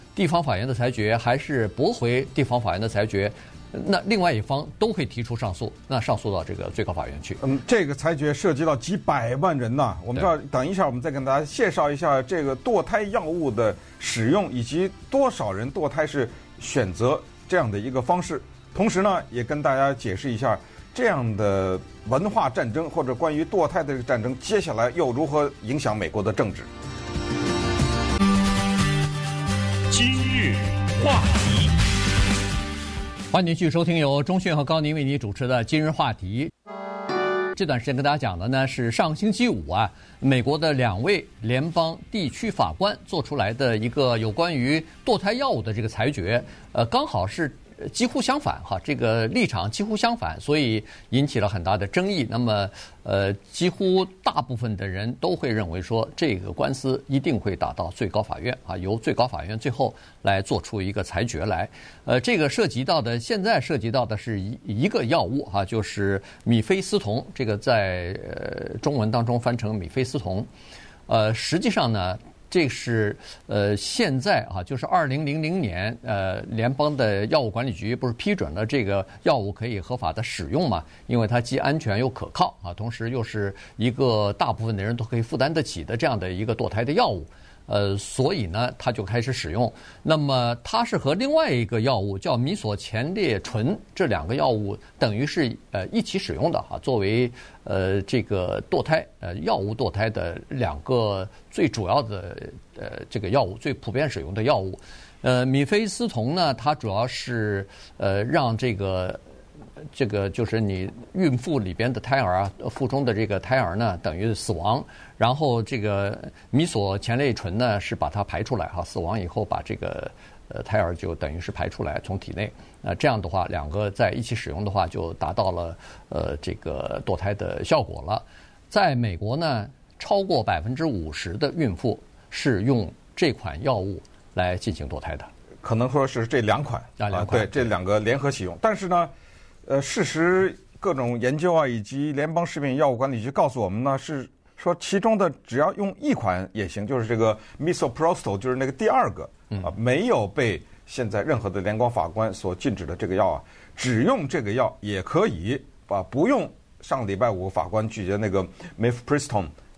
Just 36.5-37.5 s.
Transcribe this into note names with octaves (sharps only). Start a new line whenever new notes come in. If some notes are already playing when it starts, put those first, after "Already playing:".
G3 A3 G#4
F#4 D5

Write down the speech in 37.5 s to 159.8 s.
这段时间跟大家讲的呢是上星期五啊，美国的两位联邦地区法官做出来的一个有关于堕胎药物的这个裁决，呃，刚好是。几乎相反哈，这个立场几乎相反，所以引起了很大的争议。那么，呃，几乎大部分的人都会认为说，这个官司一定会打到最高法院啊，由最高法院最后来做出一个裁决来。呃，这个涉及到的，现在涉及到的是一一个药物哈，就是米非司酮，这个在呃中文当中翻成米非司酮。呃，实际上呢。这是呃，现在啊，就是二零零零年，呃，联邦的药物管理局不是批准了这个药物可以合法的使用嘛？因为它既安全又可靠啊，同时又是一个大部分的人都可以负担得起的这样的一个堕胎的药物。呃，所以呢，他就开始使用。那么，它是和另外一个药物叫米索前列醇，这两个药物等于是呃一起使用的哈，作为呃这个堕胎呃药物堕胎的两个最主要的呃这个药物，最普遍使用的药物。呃，米非司酮呢，它主要是呃让这个。这个就是你孕妇里边的胎儿啊，腹中的这个胎儿呢，等于死亡。然后这个米索前列醇呢，是把它排出来哈，死亡以后把这个呃胎儿就等于是排出来从体内。那这样的话，两个在一起使用的话，就达到了呃这个堕胎的效果了。在美国呢，超过百分之五十的孕妇是用这款药物来进行堕胎的。可能说是这两款啊，两款，对，这两个联合使用，但是呢。呃，事实各种研究啊，以及联邦食品药物管理局告诉我们呢，是说其中的只要用一款也行，就是这个 misoprostol，就是那个第二个 啊，没有被现在任何的联邦法官所禁止的这个药啊，只用这个药也可以，啊，不用上礼拜五法官拒绝那个 mifepristone